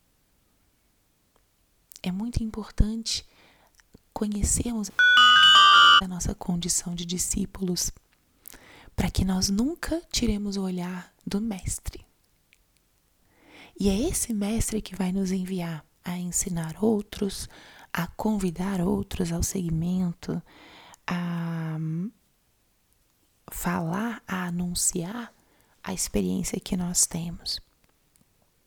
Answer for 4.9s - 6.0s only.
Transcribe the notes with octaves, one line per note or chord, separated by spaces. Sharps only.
F#6
D#6 F#7
F#7
G6
F#7
D6 G7
F6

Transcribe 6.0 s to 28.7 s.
a nossa condição de discípulos para que nós nunca tiremos o olhar do Mestre. E é esse Mestre que vai nos enviar a ensinar outros, a convidar outros ao segmento, a falar, a anunciar a experiência que nós temos.